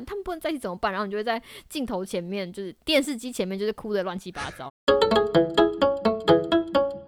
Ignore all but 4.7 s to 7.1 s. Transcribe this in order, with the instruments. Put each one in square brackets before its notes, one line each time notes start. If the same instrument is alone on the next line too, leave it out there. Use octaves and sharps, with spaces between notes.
[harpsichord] C#4 G#4
A4
A3 G#4
E3
E4 G#4
C#4
A3
E3 G#4
E4
C#4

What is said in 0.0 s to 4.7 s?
他们不能在一起怎么办？然后你就会在镜头前面，就是电视机前面，就是哭的乱七八糟。